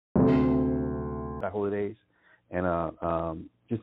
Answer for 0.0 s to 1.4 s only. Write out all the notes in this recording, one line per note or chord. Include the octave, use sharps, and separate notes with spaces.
D2 C3 A3 C4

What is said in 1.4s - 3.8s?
our holidays, and uh, um, just